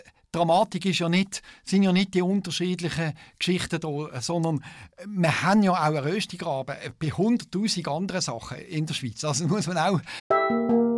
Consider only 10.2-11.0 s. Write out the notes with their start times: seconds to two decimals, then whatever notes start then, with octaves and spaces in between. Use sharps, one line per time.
10.30 G4 E5
10.50 A#3
10.69 A#3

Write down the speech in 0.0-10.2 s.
Dramatik ist ja nicht, sind ja nicht die unterschiedlichen Geschichten da, sondern wir haben ja auch einen Röstigraben bei 100'000 anderen Sachen in der Schweiz. Also muss man auch